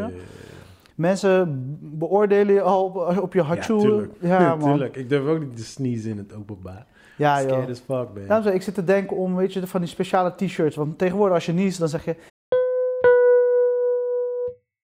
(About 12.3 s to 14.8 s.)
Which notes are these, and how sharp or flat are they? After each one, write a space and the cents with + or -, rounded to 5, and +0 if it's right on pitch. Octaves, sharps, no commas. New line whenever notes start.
B4 +40
B4 -10